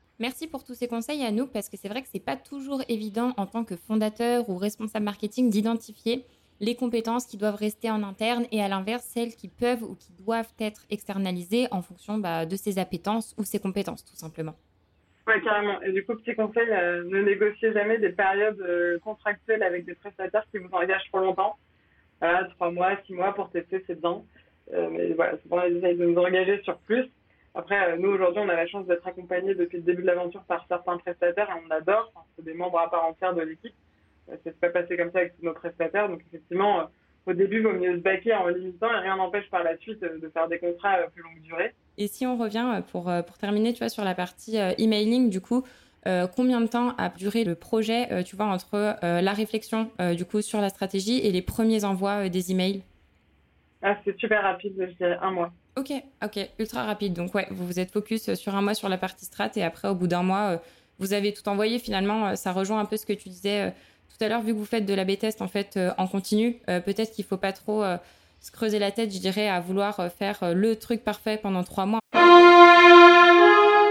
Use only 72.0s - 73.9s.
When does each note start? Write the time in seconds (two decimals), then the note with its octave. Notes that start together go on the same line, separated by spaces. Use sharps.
72.15 F4
73.40 G#4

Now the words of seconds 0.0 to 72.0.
Merci pour tous ces conseils à nous parce que c'est vrai que c'est pas toujours évident en tant que fondateur ou responsable marketing d'identifier les compétences qui doivent rester en interne et à l'inverse celles qui peuvent ou qui doivent être externalisées en fonction bah, de ses appétences ou ses compétences tout simplement. Oui, carrément. Et du coup, petit conseil, euh, ne négociez jamais des périodes euh, contractuelles avec des prestataires qui vous engagent trop longtemps. Voilà, trois mois, six mois pour tester, c'est bien. Euh, mais voilà, c'est pour essayer de nous engager sur plus. Après, nous, aujourd'hui, on a la chance d'être accompagnés depuis le début de l'aventure par certains prestataires et on adore. c'est des membres à part entière de l'équipe. S'est pas passé comme ça avec tous nos prestataires. Donc, effectivement, au début, il vaut mieux se baquer en limitant et rien n'empêche par la suite de faire des contrats plus longue durée. Et si on revient pour, pour terminer, tu vois, sur la partie emailing, du coup, combien de temps a duré le projet, tu vois, entre la réflexion, du coup, sur la stratégie et les premiers envois des emails? Ah, c'est super rapide, je dirais un mois. Ok, ok, ultra rapide. Donc ouais, vous vous êtes focus sur un mois sur la partie strat et après au bout d'un mois, euh, vous avez tout envoyé. Finalement, euh, ça rejoint un peu ce que tu disais euh, tout à l'heure. Vu que vous faites de la B-test en fait en continu, peut-être qu'il faut pas trop se creuser la tête, je dirais, à vouloir faire le truc parfait pendant trois mois.